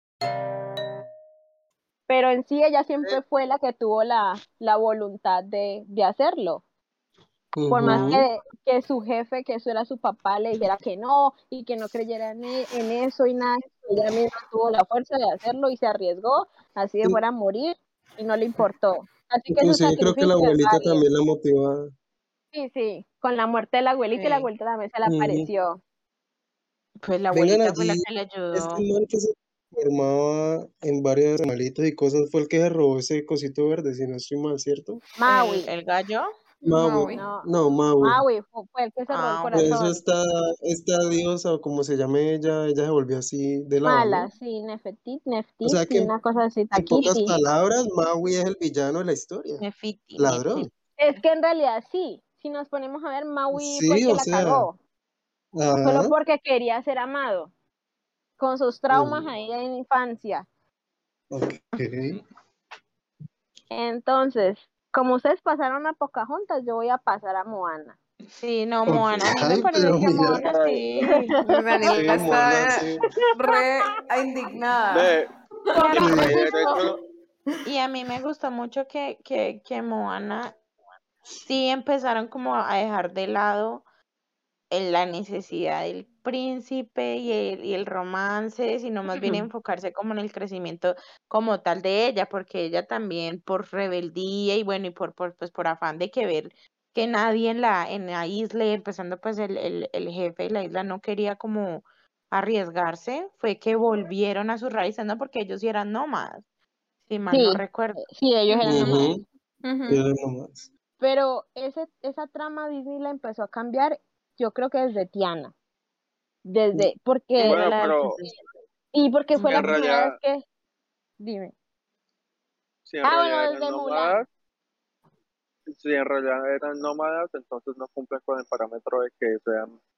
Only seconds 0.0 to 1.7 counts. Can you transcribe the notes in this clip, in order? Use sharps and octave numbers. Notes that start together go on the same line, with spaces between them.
C3 D#3 G3 F5
D#5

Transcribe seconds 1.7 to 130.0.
Pero en sí ella siempre fue la que tuvo la, la voluntad de, de hacerlo. Por más que, que su jefe, que eso era su papá, le dijera que no y que no creyera en, en eso y nada, ella misma tuvo la fuerza de hacerlo y se arriesgó, así de Sí. fuera a morir y no le importó. Así que Inclusive creo que la abuelita también la motivaba. Sí, sí, con la muerte de la abuelita y la Sí. abuelita también se le apareció. pues la Vengan abuelita fue la que le ayudó. Este man que se formaba en varios animalitos y cosas fue el que se robó ese cosito verde, si no estoy mal, ¿cierto? Maui, el gallo. Maui. No, No, Maui. Maui fue, el que cerró Ah, el Por corazón. eso esta, esta diosa, o como se llame ella, ella se volvió así de lado, Mala, ¿no? sí, Nefertiti, O sea que una cosa así, En pocas palabras, Maui es el villano de la historia. Nefiti, Ladrón. Nefiti. Es que en realidad sí, si nos ponemos a ver, Maui Sí, fue el que o la sea, cagó, solo porque quería ser amado, con sus traumas Ujú. ahí en infancia. Ok. Entonces, como ustedes pasaron a Pocahontas, yo voy a pasar a Moana. Sí, no. Moana. A mí me parece que. Moana sí. Está sí. re indignada. Y a mí me gustó, eso- y a mí me gustó mucho que, que, que Moana sí empezaron como a dejar de lado la necesidad del príncipe y el, y el romance, sino más bien enfocarse como en el crecimiento como tal de ella, porque ella también por rebeldía y bueno, y por, por, pues, por afán de que ver que nadie en la, en la isla, y empezando pues el, el, el jefe de la isla no quería como arriesgarse, fue que volvieron a sus raíces, ¿no? Porque ellos sí eran nómadas, si mal no recuerdo. sí, ellos eran nómadas. Pero ese, esa trama Disney la empezó a cambiar, yo creo que desde Tiana. Desde, porque, Bueno, la pero y porque fue en la primera realidad, vez que, dime. si en Ah, bueno, realidad eran Mulan. nómadas, si en realidad eran nómadas, entonces no cumplen con el parámetro de que sean